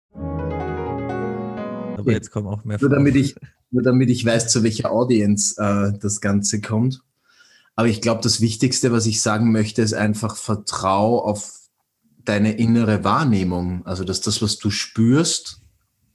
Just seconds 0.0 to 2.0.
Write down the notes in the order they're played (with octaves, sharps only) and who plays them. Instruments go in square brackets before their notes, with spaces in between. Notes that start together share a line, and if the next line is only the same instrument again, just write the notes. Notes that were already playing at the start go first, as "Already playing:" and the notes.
[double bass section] E2 D#3 G#3 C#4
[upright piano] B4
G#4
F#4
G#4
A#4
[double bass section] A#2 G#3 C#4 [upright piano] G#4
[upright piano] G#4
F#4
A#3
[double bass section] A#2 F#3 B3 [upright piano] G#3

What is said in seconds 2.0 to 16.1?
aber jetzt kommen auch mehr nur damit ich Nur damit ich weiß, zu welcher Audience äh, das Ganze kommt. Aber ich glaube, das Wichtigste, was ich sagen möchte, ist einfach Vertrau auf deine innere Wahrnehmung. Also, dass das, was du spürst